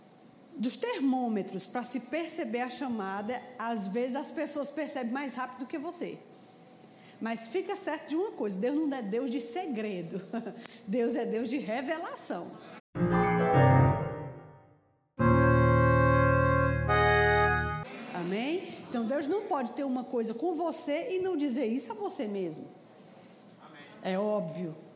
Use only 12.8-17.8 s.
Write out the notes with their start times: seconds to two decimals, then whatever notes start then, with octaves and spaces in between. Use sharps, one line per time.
12.95 A#1 F3
13.10 G#4 G5 A5 B5 C6 D6
13.23 D6 F#6 C7 C#7 E7
13.38 B4 C#5 E5 G5 A5
13.53 G1 C3 A#4 C5 D5 F5
13.70 D#1
15.19 D#2 A#2 C#4 C5
16.88 G#4 D#5 F#5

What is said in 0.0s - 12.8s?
dos termômetros para se perceber a chamada. Às vezes as pessoas percebem mais rápido do que você. Mas fica certo de uma coisa: Deus não é Deus de segredo, Deus é Deus de revelação.